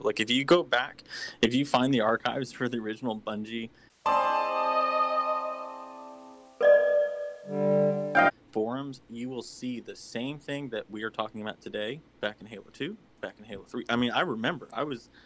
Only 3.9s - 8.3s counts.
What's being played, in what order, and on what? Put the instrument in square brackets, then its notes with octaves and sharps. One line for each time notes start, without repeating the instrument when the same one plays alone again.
[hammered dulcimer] C4 E4 G#4 [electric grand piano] D5 A5 C6 [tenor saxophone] D#5
[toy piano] B4 D5 D#5
[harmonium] D3 G3
[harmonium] B2 F#3 D4 [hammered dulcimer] D#5 F5 G5